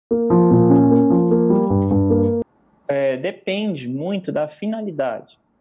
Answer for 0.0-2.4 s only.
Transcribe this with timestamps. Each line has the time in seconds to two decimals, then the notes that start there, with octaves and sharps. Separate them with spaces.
0.11 A#3
0.30 F3
0.51 A#2
0.70 C#4
0.91 A#3
1.10 F3
1.31 A#3
1.50 G3
1.70 G2
1.91 G2
2.10 A#3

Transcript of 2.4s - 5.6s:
É, depende muito da finalidade.